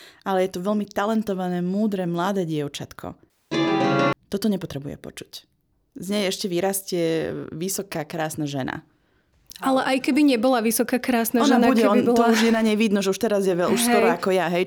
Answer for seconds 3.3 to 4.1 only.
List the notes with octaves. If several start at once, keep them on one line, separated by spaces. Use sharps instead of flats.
E4 G#4 D5
G3
C#3 C#4
D4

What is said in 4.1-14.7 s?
Toto nepotrebuje počuť. Z nej ešte vyrastie vysoká, krásna žena. Ale aj keby nebola vysoká, krásna Ona žena, bude, keby on, bola... to už je na nej vidno, že už teraz je veľ, už Hej. skoro ako ja, hej.